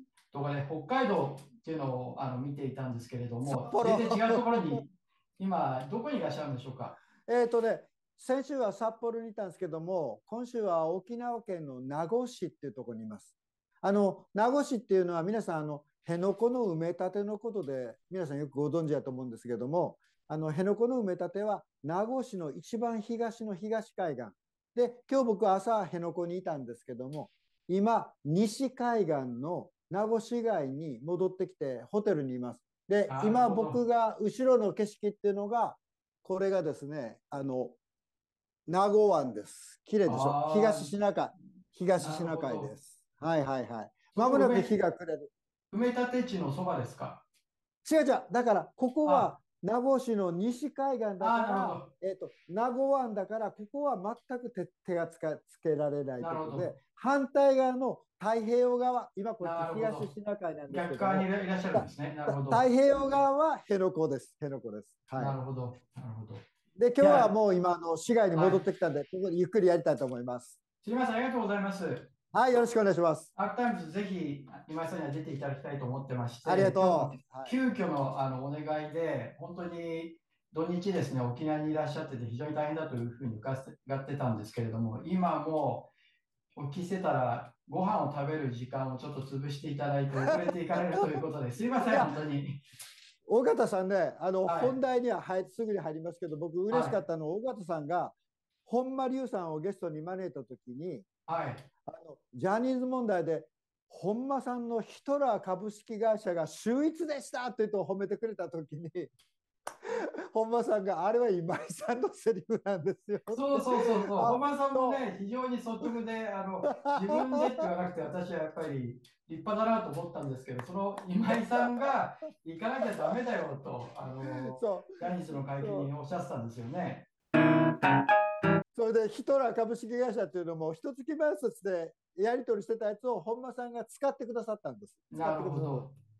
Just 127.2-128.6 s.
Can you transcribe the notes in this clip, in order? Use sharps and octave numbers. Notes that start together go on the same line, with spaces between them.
B2 D#3 D#4 E4
C2 C#3 F#5 A#5
D#5 G#5
G#2 E3 G3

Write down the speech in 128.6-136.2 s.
それでヒトラー株式会社っていうのも一月前説でやり取りしてたやつを本間さんが使ってくださったんです。使なるってくださったほど。